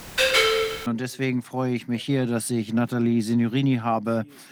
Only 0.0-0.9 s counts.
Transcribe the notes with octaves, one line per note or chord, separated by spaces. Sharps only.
C5
A4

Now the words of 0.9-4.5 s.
Und deswegen freue ich mich hier, dass ich Nathalie Signorini habe,